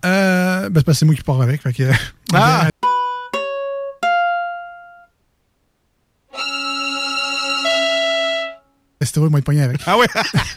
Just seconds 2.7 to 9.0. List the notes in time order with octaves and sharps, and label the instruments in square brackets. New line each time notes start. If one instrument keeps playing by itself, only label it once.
[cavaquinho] B4
C#5
F5
[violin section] C#4 E6 F6
[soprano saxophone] E5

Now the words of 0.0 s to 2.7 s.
Euh, ben, c'est parce que c'est moi qui pars avec. Fait que, Ah!